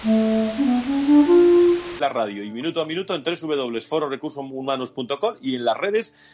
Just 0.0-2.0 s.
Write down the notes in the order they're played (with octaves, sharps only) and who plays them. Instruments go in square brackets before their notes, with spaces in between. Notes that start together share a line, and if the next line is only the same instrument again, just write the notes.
[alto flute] A3
C#4
B3
C#4
D4
F4